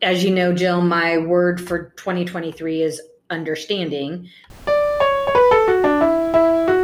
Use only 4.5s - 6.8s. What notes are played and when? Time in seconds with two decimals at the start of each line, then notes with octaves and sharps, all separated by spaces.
4.67 D5
5.00 C#5
5.27 C#5
5.35 B4
5.51 A4
5.68 F#4
5.84 D4
6.01 E4
6.34 E4
6.68 F#4